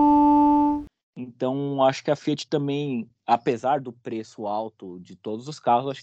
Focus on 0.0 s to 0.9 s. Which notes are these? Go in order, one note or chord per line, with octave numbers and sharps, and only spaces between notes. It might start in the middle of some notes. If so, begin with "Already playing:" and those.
Already playing: D4